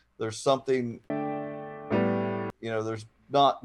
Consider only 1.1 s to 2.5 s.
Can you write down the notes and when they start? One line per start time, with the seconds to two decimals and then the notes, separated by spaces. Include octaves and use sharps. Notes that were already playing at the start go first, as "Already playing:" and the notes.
Already playing: D3 A3 D4 D5 E5 G5
1.91 A2 G3 B3